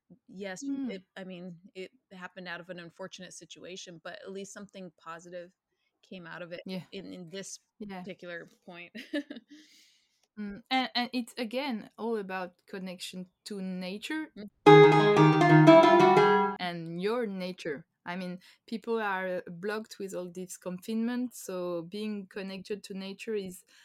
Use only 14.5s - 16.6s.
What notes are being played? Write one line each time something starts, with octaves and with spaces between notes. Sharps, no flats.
D#3 G#4
D#3
G#4
G#3
D#3 G4
D#3
F4
D#3
G3 E4
G3 F4
G3 F#4
G3 G#4